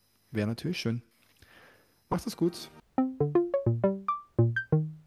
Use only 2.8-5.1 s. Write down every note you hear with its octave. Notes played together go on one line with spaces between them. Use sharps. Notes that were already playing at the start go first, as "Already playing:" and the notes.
C4
D3
F4
C#5
A#2
G3
D6
A#2
G6
D#3